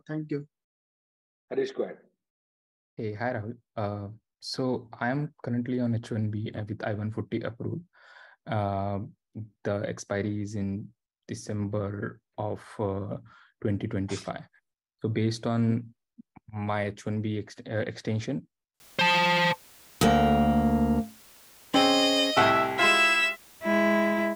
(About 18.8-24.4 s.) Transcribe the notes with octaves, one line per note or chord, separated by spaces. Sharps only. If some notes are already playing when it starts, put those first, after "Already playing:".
C5 A5
D2 A#3
C4 C#4 G#4 C5 D#5
C2 A2 G4 E5 F#5 G5
G#3 E4 F4 E5 E7
G#3 E4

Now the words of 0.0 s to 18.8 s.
Thank you. Harish, go ahead. Hey, hi Rahul. Uh, so I'm currently on H1B with I-140 approved. Uh, the expiry is in December of uh, 2025. So based on my H1B ex- uh, extension,